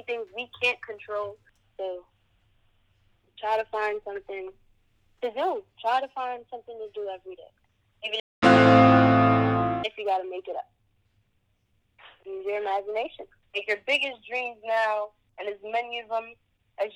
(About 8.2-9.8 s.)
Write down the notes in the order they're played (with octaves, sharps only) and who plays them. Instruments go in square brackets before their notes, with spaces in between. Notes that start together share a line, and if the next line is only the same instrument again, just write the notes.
[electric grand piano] A1 A2 C4 F4 F5 F#6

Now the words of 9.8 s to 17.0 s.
if you got to make it up. Use your imagination. Make your biggest dreams now, and as many of them as